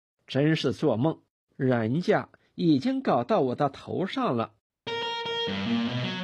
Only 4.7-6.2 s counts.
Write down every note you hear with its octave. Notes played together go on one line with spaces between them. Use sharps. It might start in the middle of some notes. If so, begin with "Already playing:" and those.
A#4
A#4
A#4
G2
A#2
B2
F#3